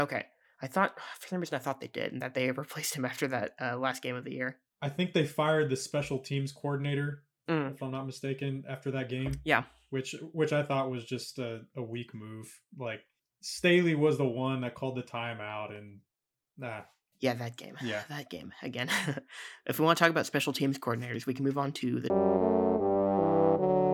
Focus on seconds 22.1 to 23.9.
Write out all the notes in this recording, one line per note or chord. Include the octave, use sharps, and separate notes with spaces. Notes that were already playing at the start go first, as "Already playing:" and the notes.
Already playing: F#2 G3
A3
G2 G3
E3
D3 F#3